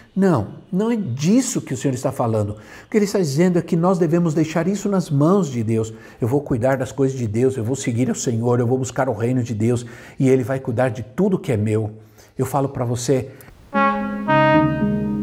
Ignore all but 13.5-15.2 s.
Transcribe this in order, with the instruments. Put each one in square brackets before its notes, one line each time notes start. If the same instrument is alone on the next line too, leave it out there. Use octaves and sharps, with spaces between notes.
[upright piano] G#3 [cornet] C#4
[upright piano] C4
[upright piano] C#3 [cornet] D#4
[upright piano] D#2
G#3